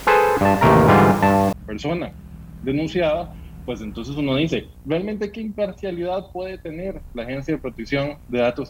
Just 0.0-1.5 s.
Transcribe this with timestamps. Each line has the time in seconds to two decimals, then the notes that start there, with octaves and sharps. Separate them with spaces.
0.07 G#4 A4 B4 C5
0.41 G2 A5
0.61 A1 D#2 C3 A3 A#4 A#5
0.88 G#2 D3 E3 G3 F4
1.22 G2 A5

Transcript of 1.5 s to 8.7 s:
persona denunciada, pues entonces uno dice, ¿realmente qué imparcialidad puede tener la Agencia de Protección de Datos